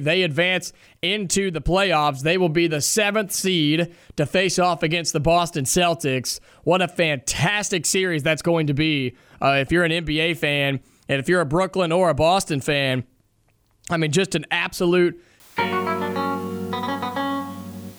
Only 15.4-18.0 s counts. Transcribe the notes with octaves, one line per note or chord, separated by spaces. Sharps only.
G2 F#3 A#3 A#4
F#4
E4
D4
C#4
B3
B3
C#4
B3
C#4